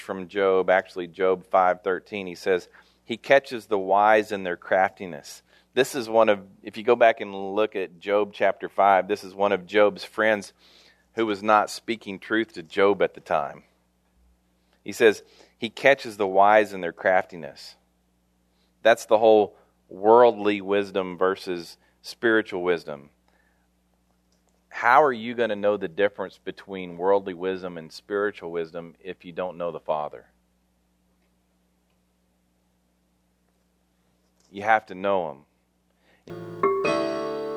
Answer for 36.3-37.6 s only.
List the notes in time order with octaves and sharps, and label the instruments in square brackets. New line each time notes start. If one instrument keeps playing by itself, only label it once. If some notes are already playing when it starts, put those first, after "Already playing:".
Already playing: [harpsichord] A1 A2 F3
[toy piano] G4
[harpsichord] D2 D3 A3 E4 [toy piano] A4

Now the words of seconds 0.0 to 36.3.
from Job, actually Job 5:13. He says, he catches the wise in their craftiness. This is one of, if you go back and look at Job chapter 5, this is one of Job's friends who was not speaking truth to Job at the time. He says, He catches the wise in their craftiness. That's the whole worldly wisdom versus spiritual wisdom. How are you going to know the difference between worldly wisdom and spiritual wisdom if you don't know the Father? You have to know Him. And